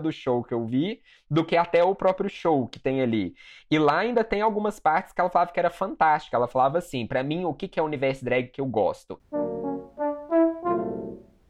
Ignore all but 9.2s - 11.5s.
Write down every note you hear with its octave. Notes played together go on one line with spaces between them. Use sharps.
D2 C#3 F#3 A#3 D4
C#4
D4
E4
C2 A#2 F#3 A3 F4